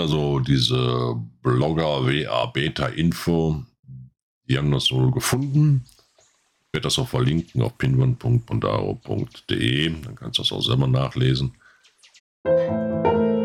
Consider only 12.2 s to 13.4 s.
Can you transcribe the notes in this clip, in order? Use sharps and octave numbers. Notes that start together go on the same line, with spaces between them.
E3 C5
A2
E3
A#4
A3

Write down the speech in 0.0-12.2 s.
da so diese Blogger WA Beta Info die haben das wohl gefunden. Ich werde das auch verlinken auf pinwand.bondaro.de. Dann kannst du das auch selber nachlesen.